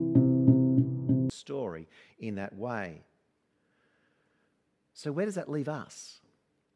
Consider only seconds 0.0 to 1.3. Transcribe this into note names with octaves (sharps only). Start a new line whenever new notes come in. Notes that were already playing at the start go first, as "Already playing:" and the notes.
Already playing: C3 E3
C3
C3
C3
C3